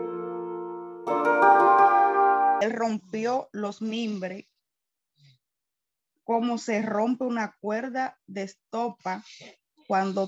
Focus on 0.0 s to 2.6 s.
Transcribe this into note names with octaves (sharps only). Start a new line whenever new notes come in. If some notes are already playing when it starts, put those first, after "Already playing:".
Already playing: F3 A#3 F4 A4
A#3 D4 F4 A4
A#4
G4
F4
G4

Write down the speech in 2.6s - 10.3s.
él rompió los mimbres como se rompe una cuerda de estopa cuando